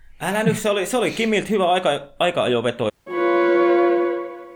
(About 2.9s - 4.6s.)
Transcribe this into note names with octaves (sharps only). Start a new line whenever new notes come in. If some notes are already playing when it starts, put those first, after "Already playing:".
F4 B4 C#5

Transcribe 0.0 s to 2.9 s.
Älä nyt, se oli, se oli Kimiltä hyvä aika, aika-ajoveto.